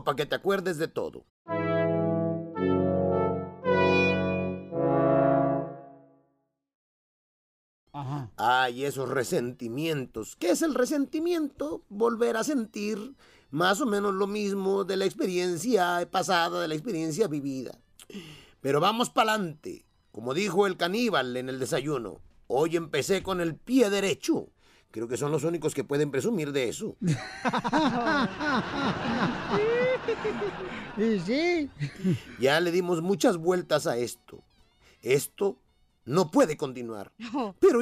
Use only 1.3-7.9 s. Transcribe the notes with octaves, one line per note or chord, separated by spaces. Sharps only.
G#2 E3 E4
F#2 C#3 E3 A4
A4
F#2 C#3 E3 B4
C#2 C#3 E3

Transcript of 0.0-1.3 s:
para que te acuerdes de todo.